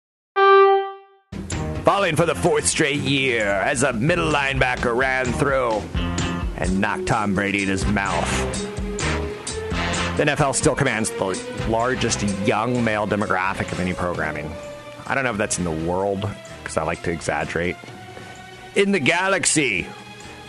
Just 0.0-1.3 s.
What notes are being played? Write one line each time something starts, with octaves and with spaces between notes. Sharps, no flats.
G4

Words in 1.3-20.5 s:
Falling for the fourth straight year as a middle linebacker ran through and knocked Tom Brady in his mouth. The NFL still commands the largest young male demographic of any programming. I don't know if that's in the world, because I like to exaggerate. In the galaxy!